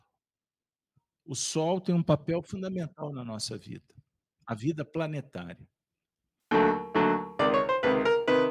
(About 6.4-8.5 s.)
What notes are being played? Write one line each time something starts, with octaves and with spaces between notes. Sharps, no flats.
D#2 D3 F#3 A3
D#2 D3 F#3 A3
C#2 C3 D#3 D5
C#5
C5
C#2 C3 D#3 B4
A#4
C3 D#3 B4